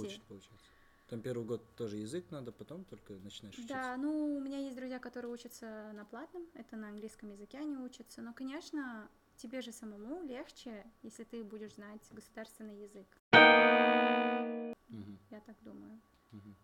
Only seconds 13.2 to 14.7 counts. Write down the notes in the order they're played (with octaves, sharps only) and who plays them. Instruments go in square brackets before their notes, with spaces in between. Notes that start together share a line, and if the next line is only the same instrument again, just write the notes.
[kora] A#3 D#4 [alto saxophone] B3 [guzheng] F#5 G5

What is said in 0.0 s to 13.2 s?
выучить, получается. Там первый год тоже язык надо, потом только начинаешь учиться. Да, ну, у меня есть друзья, которые учатся на платном, это на английском языке они учатся, но, конечно, тебе же самому легче, если ты будешь знать государственный язык,